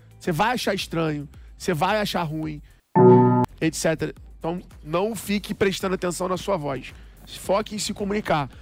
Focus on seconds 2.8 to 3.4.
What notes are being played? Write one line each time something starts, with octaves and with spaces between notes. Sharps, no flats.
B2 F#3 A5